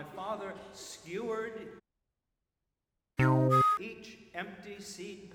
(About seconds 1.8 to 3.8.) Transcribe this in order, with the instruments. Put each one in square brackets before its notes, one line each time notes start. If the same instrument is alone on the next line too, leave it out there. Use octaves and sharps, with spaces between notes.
[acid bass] C3 [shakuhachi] D#4
[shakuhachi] D#6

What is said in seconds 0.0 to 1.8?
father skewered